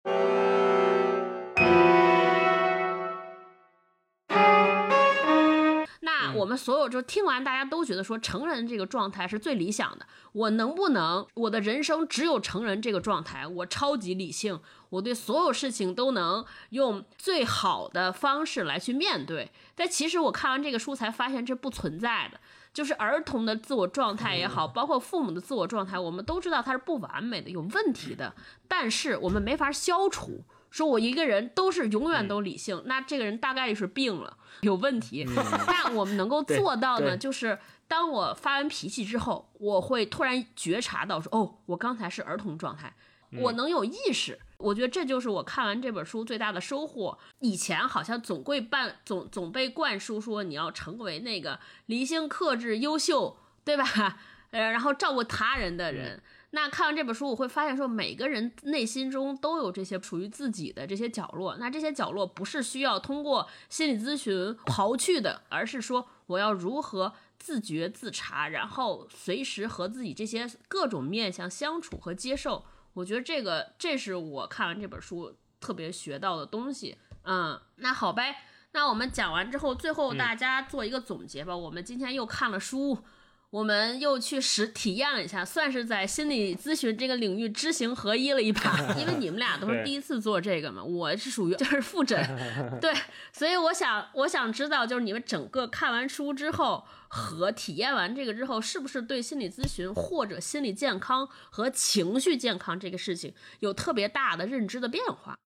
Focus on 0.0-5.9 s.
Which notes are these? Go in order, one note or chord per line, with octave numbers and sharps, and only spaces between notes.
B2 F#3 A3 G4
E3 F3 G3 B3 F#4 E5 D#7
G3 G#4
C#5
D#4